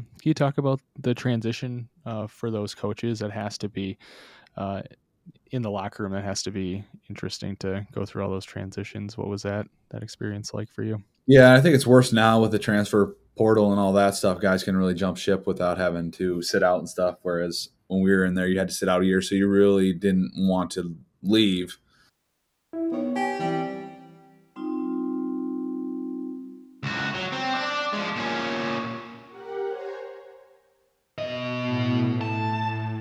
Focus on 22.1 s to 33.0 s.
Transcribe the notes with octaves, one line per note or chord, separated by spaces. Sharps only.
E4
D#3 B3 C#5
G4 G#5
E3 G3 C4
G3 C4 D#4 F4
C#2 F#4
F#3
C4
D4 D5
F3 G#3
A#2 C#4
G4 A#4 F#5
C5 C#5 G#5 A#5
B2 D#5
A2
A5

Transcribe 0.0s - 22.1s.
Can you talk about the transition uh, for those coaches? That has to be uh, in the locker room. That has to be interesting to go through all those transitions. What was that that experience like for you? Yeah, I think it's worse now with the transfer portal and all that stuff. Guys can really jump ship without having to sit out and stuff. Whereas when we were in there, you had to sit out a year, so you really didn't want to leave.